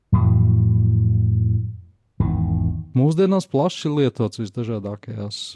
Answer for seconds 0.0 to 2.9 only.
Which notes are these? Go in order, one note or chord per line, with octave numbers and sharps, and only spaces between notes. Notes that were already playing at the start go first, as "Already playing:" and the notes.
F2 A2 E3 F#3
G#1 E2 D#3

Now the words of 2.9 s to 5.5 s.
Mūsdienās plaši lietots visdažādākajās